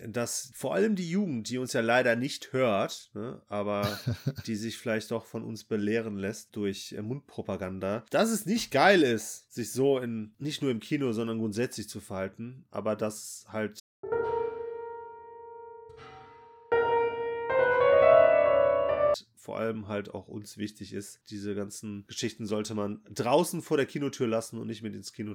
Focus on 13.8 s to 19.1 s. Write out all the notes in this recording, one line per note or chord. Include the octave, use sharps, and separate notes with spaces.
A4
A#4
A#4
C5
B4
C#5
D#5
E5
D5
C#5
D5